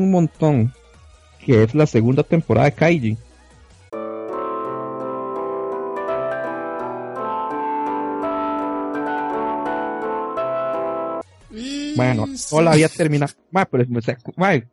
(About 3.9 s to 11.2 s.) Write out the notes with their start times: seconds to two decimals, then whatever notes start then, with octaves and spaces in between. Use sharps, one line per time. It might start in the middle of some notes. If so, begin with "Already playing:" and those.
3.93 A2 D5
4.28 F#3 C4
4.65 C3
5.00 G3 C4
5.36 E3
5.72 B3
5.96 D5
6.08 C3 E5
6.31 G5
6.44 E3 B3
6.79 B2
7.16 A3 C4
7.50 D3 G5
7.86 G3 B3
8.22 D3 E5
8.58 G3 B3
8.94 D3 G5
9.06 F#5
9.18 G5
9.30 F#3 A3
9.65 E3 F#5
10.02 A3 C4
10.37 C3 E5
10.73 E3 G3